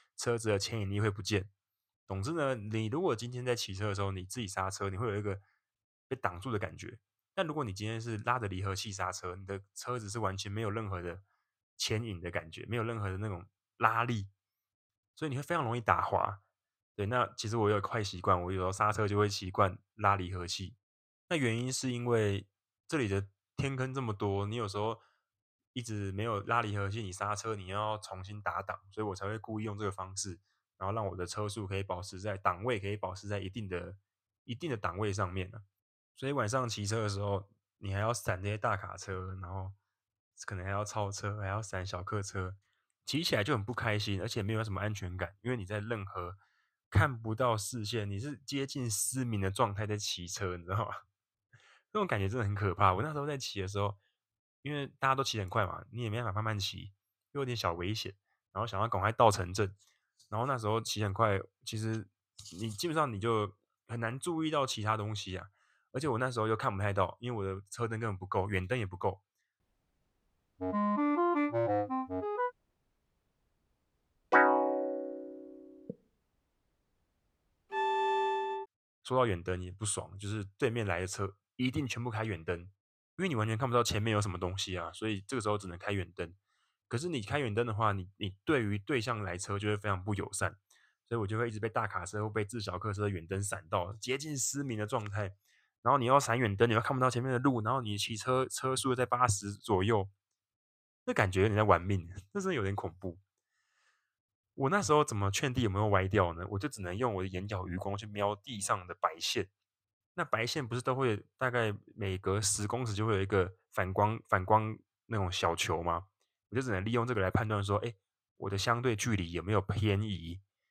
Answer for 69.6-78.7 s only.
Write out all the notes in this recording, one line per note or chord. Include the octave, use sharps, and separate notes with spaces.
F#2
G#3
D4
F4
D4
A#2
G#2
C4
F#2
G#4
B4
C#4 D#4 F#4 B4
G4 A5